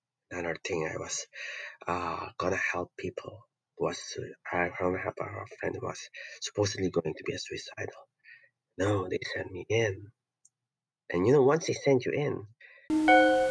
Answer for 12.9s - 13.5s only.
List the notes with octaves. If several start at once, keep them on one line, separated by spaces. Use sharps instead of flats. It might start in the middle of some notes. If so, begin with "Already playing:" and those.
Already playing: D#4
C5 F#5 F#6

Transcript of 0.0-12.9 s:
Another thing I was uh, gonna help people was I gonna help a friend was supposedly going to be a suicidal. No, they sent me in, and you know once they send you in,